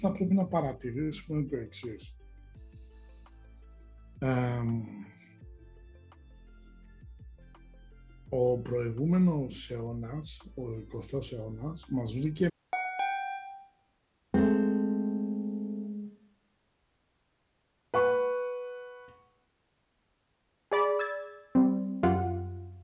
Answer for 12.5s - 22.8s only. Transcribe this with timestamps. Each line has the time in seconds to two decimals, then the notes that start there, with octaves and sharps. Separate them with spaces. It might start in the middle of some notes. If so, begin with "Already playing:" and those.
12.73 F#5
12.99 G5
14.34 G#3 A3 C4
17.94 B4 F#5 C#6
20.72 G#4 D5 B5
20.99 E6 G#6 A6
21.55 G3 C4
22.03 F#2 F4 G4 F#5